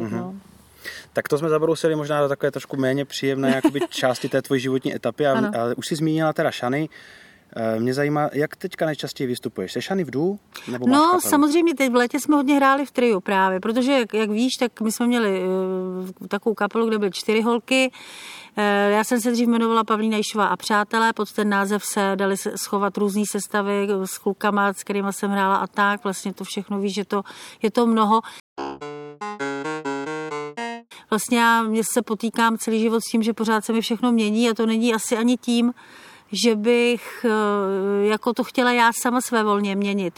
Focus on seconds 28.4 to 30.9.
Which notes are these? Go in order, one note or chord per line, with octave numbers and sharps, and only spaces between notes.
C#2
D3
G#3
C#3
D#3
C#3
D#3
D3
A#3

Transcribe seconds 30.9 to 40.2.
Vlastně já mě se potýkám celý život s tím, že pořád se mi všechno mění a to není asi ani tím, že bych eh, jako to chtěla já sama své volně měnit.